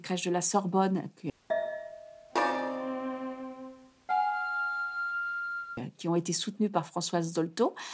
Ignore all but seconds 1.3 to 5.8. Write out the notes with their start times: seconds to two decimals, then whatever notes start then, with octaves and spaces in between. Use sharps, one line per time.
1.50 D#5 E5
2.35 C#3 C4 D#4 F4 D5
4.09 F#5 G#5 F6